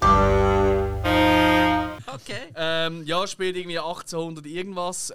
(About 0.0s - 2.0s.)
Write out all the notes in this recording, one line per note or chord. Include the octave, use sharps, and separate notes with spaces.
D1 G1 G2 G3 G4
F3 D#4